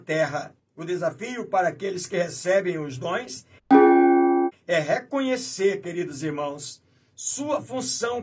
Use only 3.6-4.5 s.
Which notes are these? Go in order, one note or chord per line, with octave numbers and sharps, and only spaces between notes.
C#4 F4 G#4 G5